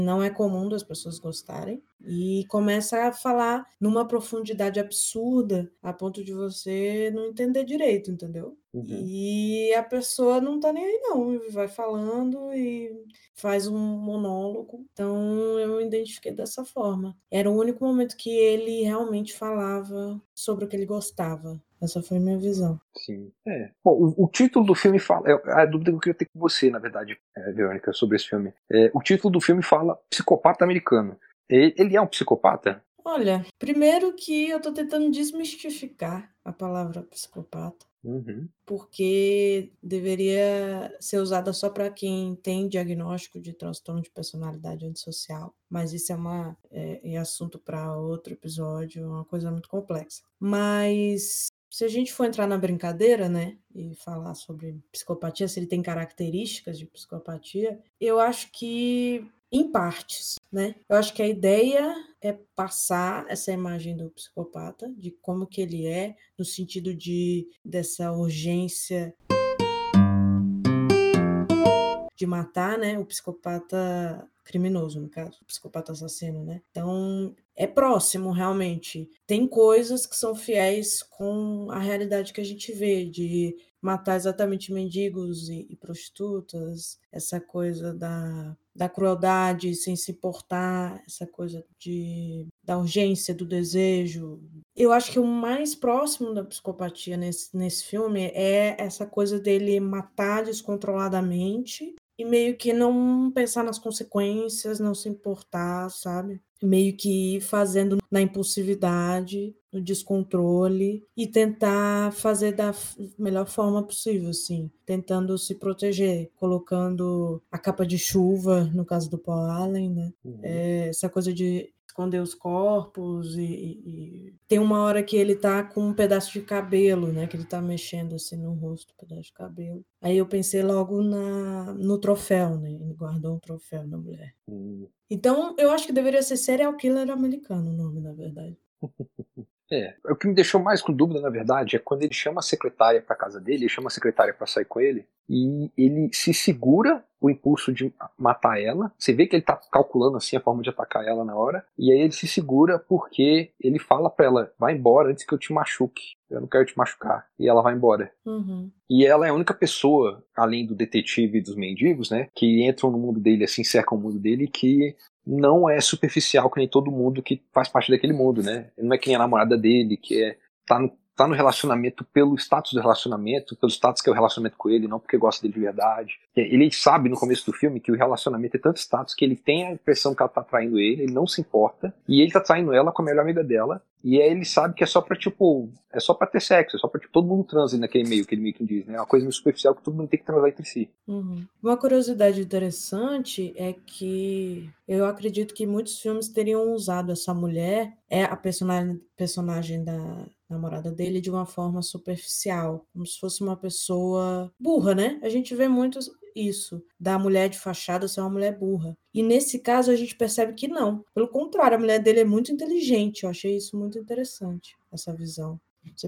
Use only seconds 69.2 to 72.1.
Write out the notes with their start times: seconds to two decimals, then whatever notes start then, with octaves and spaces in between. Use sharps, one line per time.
69.30 C5
69.59 A#4
69.94 G2
70.65 C3
70.90 G4
71.14 F2
71.50 E4
71.65 A#4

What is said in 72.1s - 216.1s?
de matar, né? O psicopata criminoso, no caso, o psicopata assassino, né? Então, é próximo, realmente. Tem coisas que são fiéis com a realidade que a gente vê, de matar exatamente mendigos e, e prostitutas, essa coisa da, da crueldade sem se importar, essa coisa de, da urgência, do desejo. Eu acho que o mais próximo da psicopatia nesse, nesse filme é essa coisa dele matar descontroladamente e meio que não pensar nas consequências, não se importar, sabe? Meio que ir fazendo na impulsividade, no descontrole e tentar fazer da melhor forma possível, assim, tentando se proteger, colocando a capa de chuva, no caso do Paul Allen, né? Uhum. É, essa coisa de esconder os corpos e, e, tem uma hora que ele tá com um pedaço de cabelo, né, que ele tá mexendo assim no rosto, um pedaço de cabelo. Aí eu pensei logo na no troféu, né, ele guardou um troféu da mulher. Hum. Então, eu acho que deveria ser serial killer americano o nome, na verdade. É, o que me deixou mais com dúvida, na verdade, é quando ele chama a secretária para casa dele, ele chama a secretária para sair com ele, e ele se segura o impulso de matar ela. Você vê que ele tá calculando assim a forma de atacar ela na hora, e aí ele se segura porque ele fala para ela: vai embora antes que eu te machuque. Eu não quero te machucar. E ela vai embora. Uhum. E ela é a única pessoa, além do detetive e dos mendigos, né, que entram no mundo dele, assim, cercam o mundo dele, que não é superficial que nem todo mundo que faz parte daquele mundo, né? Não é que nem a namorada dele, que é, tá no tá no relacionamento pelo status do relacionamento, pelo status que é o relacionamento com ele, não porque gosta dele de verdade. Ele sabe no começo do filme que o relacionamento é tanto status que ele tem a impressão que ela tá traindo ele, ele não se importa, e ele tá traindo ela com a melhor amiga dela, e aí ele sabe que é só pra, tipo, é só pra ter sexo, é só pra, tipo, todo mundo transa naquele meio que ele meio que diz, né? É uma coisa meio superficial que todo mundo tem que transar entre si. Uhum. Uma curiosidade interessante é que eu acredito que muitos filmes teriam usado essa mulher, é a personagem, personagem da namorada dele de uma forma superficial, como se fosse uma pessoa burra, né? A gente vê muito isso, da mulher de fachada ser uma mulher burra. E nesse caso a gente percebe que não. Pelo contrário, a mulher dele é muito inteligente. Eu achei isso muito interessante, essa visão. Você